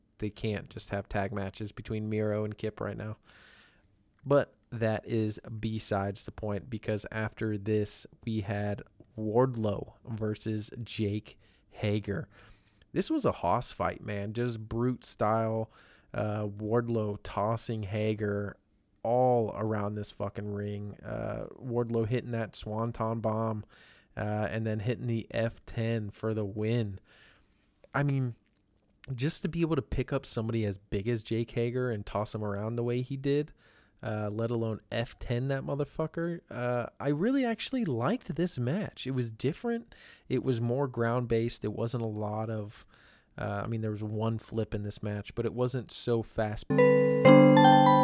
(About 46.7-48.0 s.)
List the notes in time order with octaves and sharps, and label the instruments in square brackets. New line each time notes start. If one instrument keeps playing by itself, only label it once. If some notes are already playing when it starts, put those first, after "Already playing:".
Already playing: [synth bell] D3 G3 C4 A4
B4
D3 G3 B3 D4 C5
A5
G5
A5
B5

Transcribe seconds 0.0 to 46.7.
they can't just have tag matches between Miro and Kip right now. But that is besides the point because after this we had Wardlow versus Jake Hager. This was a hoss fight, man. Just brute style. Uh, Wardlow tossing Hager all around this fucking ring. Uh, Wardlow hitting that swanton bomb uh, and then hitting the F10 for the win. I mean, just to be able to pick up somebody as big as Jake Hager and toss him around the way he did, uh, let alone F10 that motherfucker. Uh, I really actually liked this match. It was different. It was more ground based. It wasn't a lot of. Uh, I mean, there was one flip in this match, but it wasn't so fast